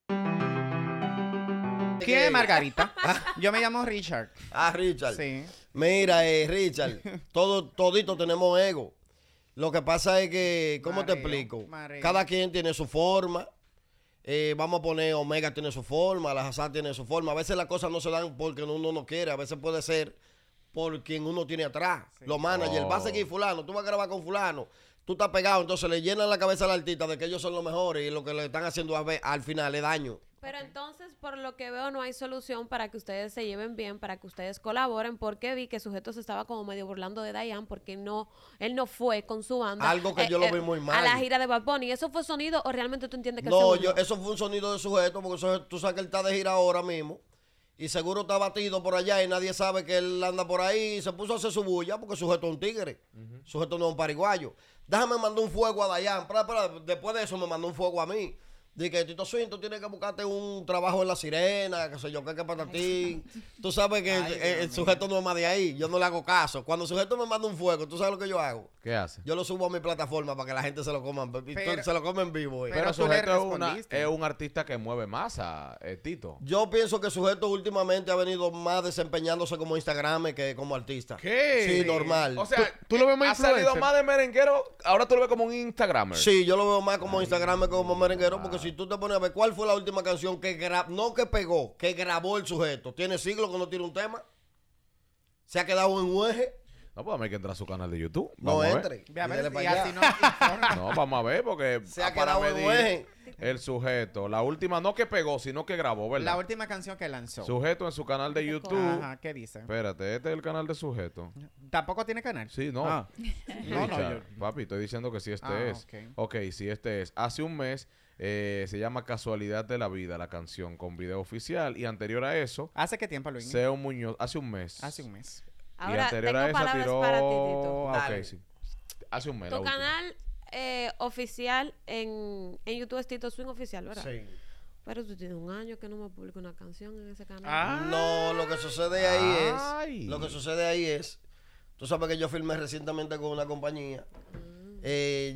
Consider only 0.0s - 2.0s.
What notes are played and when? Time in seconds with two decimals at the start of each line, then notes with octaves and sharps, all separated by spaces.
0.09 G3
0.25 E3
0.40 C3
0.55 C3
0.71 E3
0.86 C3
1.02 G3 F#5
1.17 G3
1.33 G3
1.48 G3
1.64 B2
1.79 G3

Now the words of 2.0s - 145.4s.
es ¿Quién que... es Margarita? Yo me llamo Richard. Ah, Richard. Sí. Mira, eh, Richard, todo, todito tenemos ego. Lo que pasa es que, ¿cómo te explico? mareo. Cada quien tiene su forma. Eh, vamos a poner Omega tiene su forma, la Hazard tiene su forma. A veces las cosas no se dan porque uno no quiere, a veces puede ser por quien uno tiene atrás. Los managers, Oh. va a seguir fulano, tú vas a grabar con fulano, tú estás pegado, entonces le llenan la cabeza al artista de que ellos son los mejores y lo que le están haciendo a al final es daño. Pero entonces, por lo que veo, no hay solución para que ustedes se lleven bien, para que ustedes colaboren, porque vi que Sujeto se estaba como medio burlando de Dayan porque no, él no fue con su banda. eh, Algo que yo lo vi muy mal. A la gira de Bad Bunny. ¿Eso fue sonido o realmente tú entiendes que No, se yo, unió? eso fue un sonido de sujeto, porque eso- tú sabes que él está de gira ahora mismo. Y seguro está batido por allá y nadie sabe que él anda por ahí y se puso a hacer su bulla porque sujeto es un tigre. Sujeto no es un pariguayo. Déjame mandar un fuego a Dayan. Espera, después de eso me mandó un fuego a mí. Dije, Tito Swin, tú tienes que buscarte un trabajo en la sirena, qué sé yo, qué que para ti. Tú sabes que el, el sujeto no es más de ahí. Yo no le hago caso. Cuando el sujeto me manda un fuego, ¿tú sabes lo que yo hago? ¿Qué hace? Yo lo subo a mi plataforma para que la gente se lo coma. Pero- se lo come en vivo. eh. Pero, Pero Sujeto es, una- es un artista que mueve masa, eh, Tito. Yo pienso que Sujeto últimamente ha venido más desempeñándose como Instagram que como artista. ¿Qué? Sí, normal. O sea, ¿Tú- tú lo ves más ha salido más de merenguero, ahora tú lo ves como un Instagramer. Sí, yo lo veo más como Instagram que como merenguero, porque si tú te pones a ver cuál fue la última canción que grabó, no que pegó, que grabó el sujeto. Tiene siglos que no tiene un tema. Se ha quedado en un eje. No, pues hay que entrar a su canal de YouTube. No Vamos a ver. entre. Ve a ver así no. No, vamos a ver porque Se ha para medir el sujeto. La última no que pegó, sino que grabó, ¿verdad? La última canción que lanzó. Sujeto en su canal de YouTube. Ajá, ¿qué dice? Espérate, este es el canal de sujeto. ¿Tampoco tiene canal? Sí, no. Ah. No, no, yo- Papi, estoy diciendo que sí este Ah, es. ok. ok, sí este es. Hace un mes eh, se llama Casualidad de la Vida, la canción, con video oficial. Y anterior a eso, ¿Hace qué tiempo, Luis? Seo Muñoz, hace un mes. Hace un mes. Y Ahora, anterior tengo a esa palabras tiró... para ti, Tito. Ah, sí. Hace un mes. Tu canal eh, oficial en, en YouTube es Tito Swing Oficial, ¿verdad? Sí. Pero tú tienes un año que no me publica una canción en ese canal. Ah. No, lo que sucede ahí Ay. es. Lo que sucede ahí es. Tú sabes que yo filmé recientemente con una compañía. Eh,